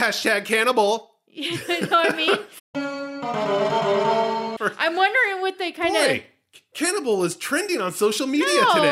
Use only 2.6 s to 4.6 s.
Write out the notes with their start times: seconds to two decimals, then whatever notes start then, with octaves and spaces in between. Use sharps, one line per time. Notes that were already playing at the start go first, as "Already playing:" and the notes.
2.75 C#4
3.22 A#3
3.34 G#3
3.46 G3
3.58 G#3
3.70 A3
3.82 G3
3.94 G#3
4.05 A3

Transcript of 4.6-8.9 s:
I'm wondering what they kind of cannibal is trending on social media no, today.